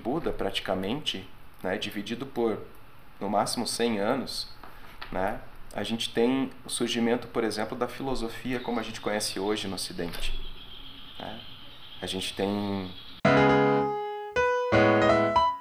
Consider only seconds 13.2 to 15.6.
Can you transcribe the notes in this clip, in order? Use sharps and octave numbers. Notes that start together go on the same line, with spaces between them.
C#3 G#3 B3 E5
G#4
G#4
B4
A2 G#3 B3 C#5
D#5
E5
B5